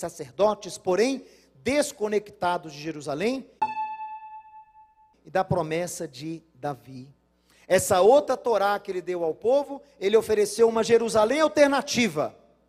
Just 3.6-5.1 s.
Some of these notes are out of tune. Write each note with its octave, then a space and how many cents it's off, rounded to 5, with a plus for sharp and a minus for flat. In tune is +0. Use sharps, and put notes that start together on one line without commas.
A5 -30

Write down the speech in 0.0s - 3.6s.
sacerdotes, porém desconectados de Jerusalém